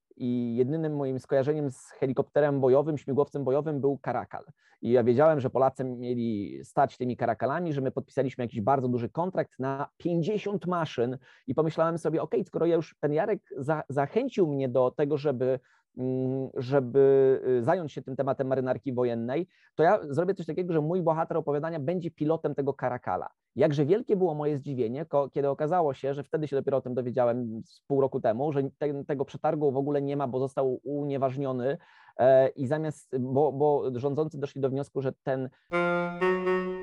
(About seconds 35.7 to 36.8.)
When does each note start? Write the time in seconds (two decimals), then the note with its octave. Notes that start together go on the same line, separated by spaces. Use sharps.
35.73 F3
36.21 F#3
36.46 F#3